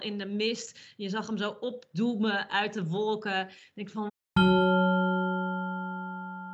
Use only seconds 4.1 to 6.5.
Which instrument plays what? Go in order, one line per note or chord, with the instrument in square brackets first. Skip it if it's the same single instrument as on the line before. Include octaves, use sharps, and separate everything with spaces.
[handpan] F#3 [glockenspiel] A5 F6 G7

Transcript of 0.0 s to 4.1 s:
in de mist. Je zag hem zo opdoemen uit de wolken. Ik denk van,